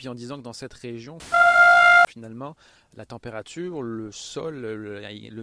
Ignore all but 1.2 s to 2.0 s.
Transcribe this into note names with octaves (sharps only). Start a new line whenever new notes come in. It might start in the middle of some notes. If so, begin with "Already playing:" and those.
F5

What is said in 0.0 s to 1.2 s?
puis en disant que dans cette région,